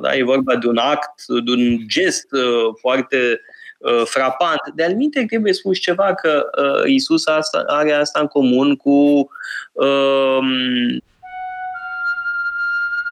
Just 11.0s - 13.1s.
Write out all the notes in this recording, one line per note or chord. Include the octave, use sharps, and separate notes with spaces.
F#5
F6
F6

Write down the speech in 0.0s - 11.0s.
Da? E vorba de un act, de un gest uh, foarte uh, frapant. De alminte trebuie spus ceva că uh, Isus asta, are asta în comun cu uh,